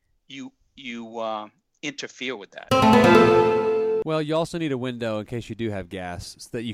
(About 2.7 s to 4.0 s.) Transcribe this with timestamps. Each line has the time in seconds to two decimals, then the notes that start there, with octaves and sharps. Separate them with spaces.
2.71 C4
2.82 A3
2.93 B3
3.04 F3
3.15 A4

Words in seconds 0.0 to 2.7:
you you uh, interfere with that.